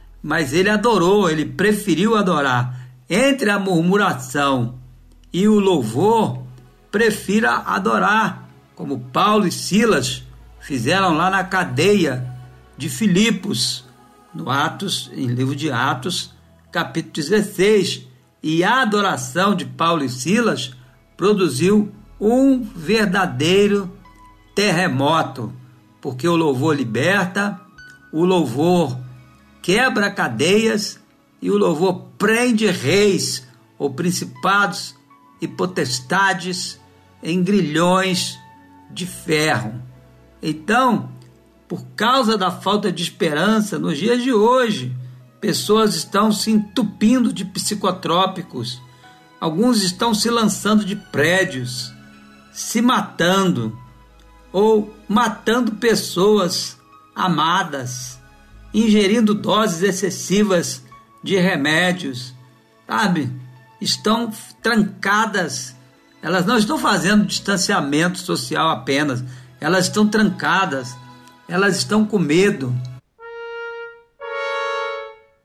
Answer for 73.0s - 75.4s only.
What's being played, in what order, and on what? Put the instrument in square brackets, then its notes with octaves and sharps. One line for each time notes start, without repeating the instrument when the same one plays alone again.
[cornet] A#4
[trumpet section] A4 C#5 [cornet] A#4